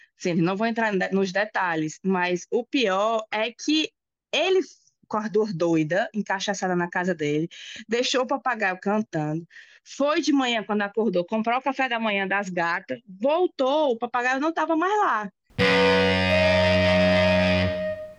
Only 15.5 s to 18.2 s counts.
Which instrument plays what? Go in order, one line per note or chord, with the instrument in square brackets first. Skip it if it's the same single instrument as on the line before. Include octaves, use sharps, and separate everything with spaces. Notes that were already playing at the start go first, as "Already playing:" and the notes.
[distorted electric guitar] F#2 [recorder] B4
[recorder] D#5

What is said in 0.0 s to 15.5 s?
sim, não vou entrar nos detalhes, mas o pior é que ele, com as duas doidas, encaixaçada na casa dele, deixou o papagaio cantando, foi de manhã, quando acordou, comprou o café da manhã das gatas, voltou, o papagaio não estava mais lá,